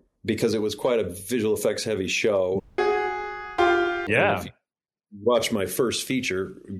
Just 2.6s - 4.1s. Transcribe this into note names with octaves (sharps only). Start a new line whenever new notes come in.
F#4 G#4
F4 G4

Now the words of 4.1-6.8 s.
Yeah. If you watch my first feature,